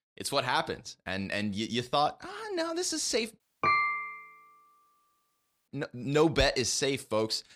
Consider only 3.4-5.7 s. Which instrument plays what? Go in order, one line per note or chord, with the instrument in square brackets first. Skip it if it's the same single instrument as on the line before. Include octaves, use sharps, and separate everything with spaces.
[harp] D6 C7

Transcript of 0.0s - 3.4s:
It's what happens, and and you, you thought, ah, no, this is safe.